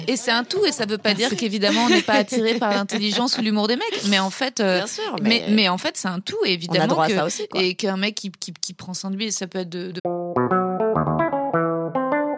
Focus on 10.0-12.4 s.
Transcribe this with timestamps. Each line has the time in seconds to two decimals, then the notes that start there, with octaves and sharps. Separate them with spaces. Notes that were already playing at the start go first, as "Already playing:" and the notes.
10.05 F3
10.36 B2
10.51 F#3
10.80 A3
10.95 D#2
11.07 D#2
11.19 E4
11.33 C#4
11.53 E3
11.95 C4
12.12 D4